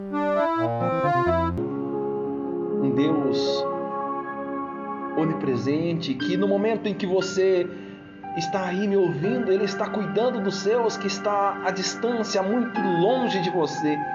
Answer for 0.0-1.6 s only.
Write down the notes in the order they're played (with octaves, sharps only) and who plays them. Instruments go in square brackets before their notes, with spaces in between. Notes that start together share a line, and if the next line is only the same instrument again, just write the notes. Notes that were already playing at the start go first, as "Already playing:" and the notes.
Already playing: [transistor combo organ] G3
[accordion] D4
E4
A#2
[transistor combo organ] F3 [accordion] C4
[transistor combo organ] E3
[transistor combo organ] D3 [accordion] F4
[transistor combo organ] C3
[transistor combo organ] F2 [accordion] E4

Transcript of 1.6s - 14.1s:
Um Deus onipresente que no momento em que você está aí me ouvindo, Ele está cuidando dos seus que está à distância, muito longe de você.